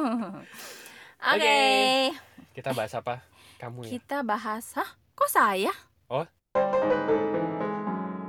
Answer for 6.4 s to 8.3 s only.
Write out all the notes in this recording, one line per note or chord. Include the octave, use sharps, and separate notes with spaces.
G3 C5
C5
G#2
B4
G#2 A4
E3
G#3
F#2